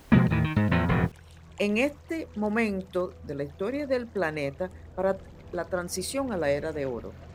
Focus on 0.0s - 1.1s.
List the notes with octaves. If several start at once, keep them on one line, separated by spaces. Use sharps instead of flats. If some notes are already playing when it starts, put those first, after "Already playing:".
B2 F3 G#3 A#3
D#2 A2 D#3 E3
D#3
G#2
E2 A2 F3
E1 F2 A2 C#3